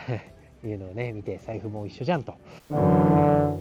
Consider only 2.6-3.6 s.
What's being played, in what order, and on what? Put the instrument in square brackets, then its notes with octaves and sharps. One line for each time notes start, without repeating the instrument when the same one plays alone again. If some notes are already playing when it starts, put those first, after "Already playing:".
[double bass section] F#2 E3 [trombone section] D3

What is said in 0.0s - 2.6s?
いうのをね、見て財布も一緒じゃんと